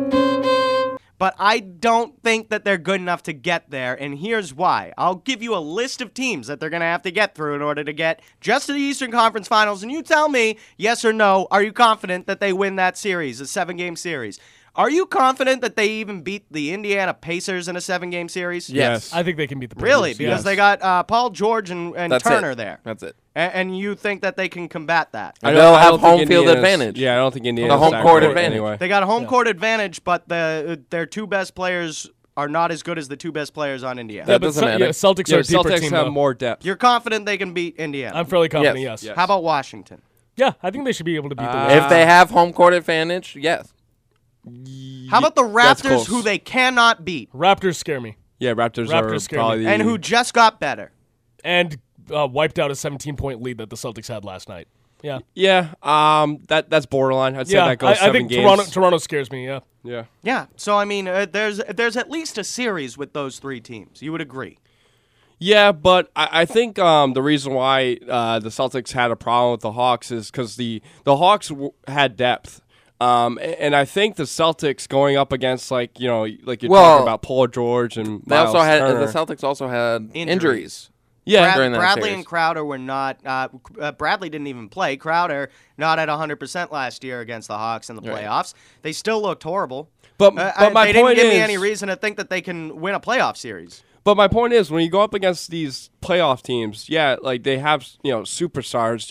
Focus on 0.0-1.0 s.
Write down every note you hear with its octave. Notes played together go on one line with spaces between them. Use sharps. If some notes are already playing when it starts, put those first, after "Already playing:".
Already playing: C4 C#4
C#4 C5
C5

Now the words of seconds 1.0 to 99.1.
But I don't think that they're good enough to get there, and here's why. I'll give you a list of teams that they're going to have to get through in order to get just to the Eastern Conference Finals, and you tell me, yes or no, are you confident that they win that series, a seven game series? Are you confident that they even beat the Indiana Pacers in a seven game series? Yes. I think they can beat the Pacers. Really? Because yes. they got uh, Paul George and, and That's Turner it. there. That's it. A- and you think that they can combat that? I They'll don't- I have don't think home field Indiana's- advantage. Yeah, I don't think Indiana. The Indiana's home that court advantage. Anyway. They got a home court advantage, but the their two best players are not as good as the two best players on Indiana. Yeah, but Ce- yeah, Celtics Yeah, are a deeper Celtics team. have though. more depth. You're confident they can beat Indiana? I'm fairly confident. Yes. Yes. How about Washington? Yeah, I think they should be able to beat the. if they have home court advantage, yes. How about the That's Raptors, close. who they cannot beat, Raptors scare me. Yeah, Raptors, Raptors are scare me. probably the, and who just got better? and uh, wiped out a 17 point lead that the Celtics had last night. Yeah. Yeah, um, that that's borderline. I'd say that goes I, I think games. Toronto Toronto scares me. Yeah. Yeah. Yeah. So I mean, uh, there's there's at least a series with those three teams. You would agree? Yeah, but I, I think um, the reason why uh, the Celtics had a problem with the Hawks is because the the Hawks w- had depth. Um, and I think the Celtics going up against like you know like you're Well, talking about Paul George and They Myles also had Turner. the Celtics also had Injuries. injuries. Yeah, Brad- during that Bradley series. and Crowder were not. Uh, uh, Bradley didn't even play. Crowder not at 100 percent last year against the Hawks in the Right. playoffs. They still looked horrible. But- Uh, but I- my they didn't point give me any reason to think that they can win a playoff series. But my point is, when you go up against these playoff teams, yeah, like they have you know superstars.